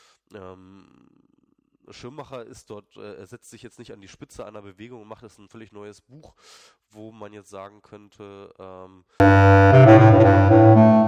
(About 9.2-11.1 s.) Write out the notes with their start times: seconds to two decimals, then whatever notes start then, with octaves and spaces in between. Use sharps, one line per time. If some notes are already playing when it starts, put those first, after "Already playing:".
Already playing: G2
9.72 C3
9.86 A2
9.99 A2
10.11 G2
10.19 A2
10.23 G2
10.50 A2
10.76 A3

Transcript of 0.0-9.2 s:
ähm, Schirmmacher ist dort, äh, er setzt sich jetzt nicht an die Spitze einer Bewegung und macht jetzt ein völlig neues Buch, wo man jetzt sagen könnte, ähm,